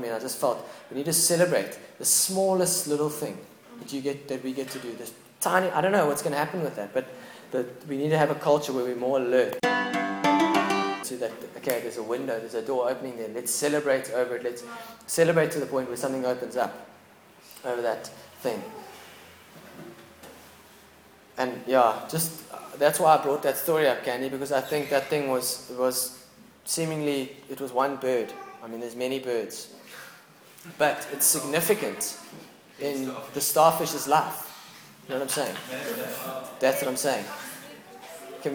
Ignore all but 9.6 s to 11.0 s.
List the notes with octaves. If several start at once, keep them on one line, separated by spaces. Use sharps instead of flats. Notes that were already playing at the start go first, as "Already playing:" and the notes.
G2 B3
G2
G2 D4
E4
G2 G4
G4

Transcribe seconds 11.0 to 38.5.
to that. Okay, there's a window, there's a door opening there. Let's celebrate over it. Let's celebrate to the point where something opens up over that thing. And yeah, just that's why I brought that story up, Candy, because I think that thing was was seemingly it was one bird. I mean, there's many birds, but it's significant in the starfish's life. You know what I'm saying? That's what I'm saying. Can